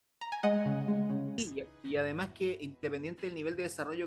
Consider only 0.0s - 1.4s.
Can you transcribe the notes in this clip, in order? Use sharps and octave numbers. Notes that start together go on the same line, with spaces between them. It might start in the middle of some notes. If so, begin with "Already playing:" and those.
A#5
G#5
G#3 D#5 F#5
C#3
G#3
C#3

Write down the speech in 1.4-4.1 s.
sí, Y, además que independiente del nivel de desarrollo